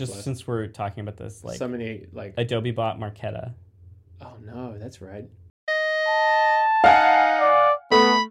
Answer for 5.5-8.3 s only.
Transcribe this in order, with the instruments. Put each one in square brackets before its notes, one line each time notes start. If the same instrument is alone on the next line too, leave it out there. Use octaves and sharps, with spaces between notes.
[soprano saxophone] D#5
[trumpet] A5
[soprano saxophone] D#4 [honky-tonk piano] F5 F#5 G#5
[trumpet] D5
[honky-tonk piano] A3 [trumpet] B3 [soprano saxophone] B5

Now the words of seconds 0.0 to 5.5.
just since we're talking about this, like so many like Adobe bought Marketo, oh no, that's right.